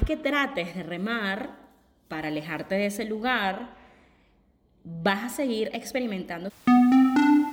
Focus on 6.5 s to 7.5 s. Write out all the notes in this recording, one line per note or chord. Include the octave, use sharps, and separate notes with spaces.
B3
C4
D4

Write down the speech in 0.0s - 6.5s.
que trates de remar para alejarte de ese lugar, vas a seguir experimentando